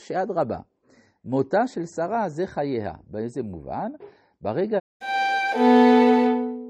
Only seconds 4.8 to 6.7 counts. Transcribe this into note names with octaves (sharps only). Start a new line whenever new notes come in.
G5
B3 A4